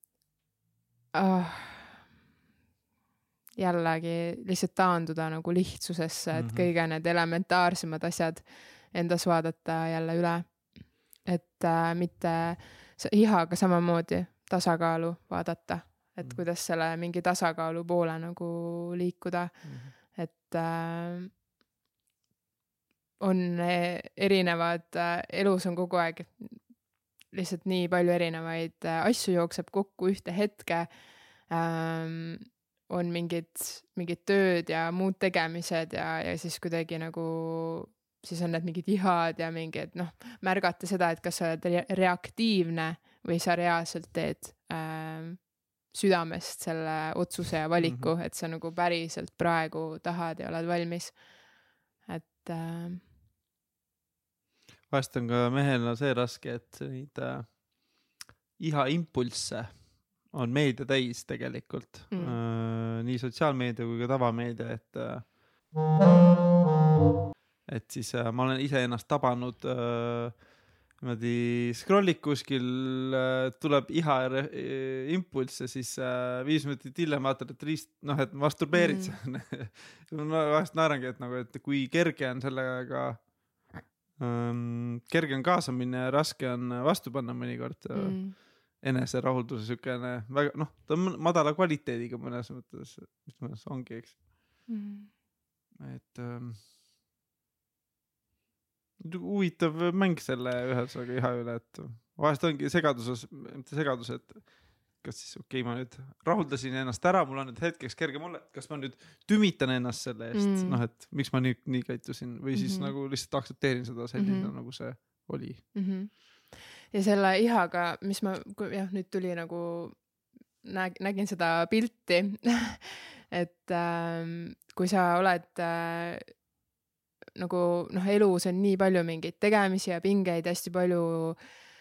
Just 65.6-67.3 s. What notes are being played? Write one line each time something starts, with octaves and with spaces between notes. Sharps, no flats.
D#3
G3
F3
F3
D#3
G2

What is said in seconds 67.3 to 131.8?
et siis äh, ma olen iseennast tabanud niimoodi scroll'id kuskil, tuleb iha impulss ja siis viis minutit hiljem vaatad, et riist, noh, et masturbeerid mm. ma vahest naerangi, et nagu, et kui kerge on sellega ähm,, kerge on kaasa minna ja raske on vastu panna mõnikord mm. eneserahulduse siukene väga noh, ta on madala kvaliteediga mõnes mõttes, mis mõttes ongi, eks. Mm.. et ähm, huvitav mäng selle ühesõnaga iha üle, et vahest ongi segaduses, mitte segadus, et kas siis okei okay,, ma nüüd rahuldasin ennast ära, mul on nüüd hetkeks kergem olla, et kas ma nüüd tümitan ennast selle eest mm., noh, et miks ma nii, nii käitusin või siis mm -hmm. nagu lihtsalt aktsepteerin seda sellisena mm, -hmm. nagu see oli mm. -hmm ja selle ihaga, mis ma, jah, nüüd tuli nagu näg-, nägin seda pilti et äh, kui sa oled äh, nagu noh, elus on nii palju mingeid tegemisi ja pingeid, hästi palju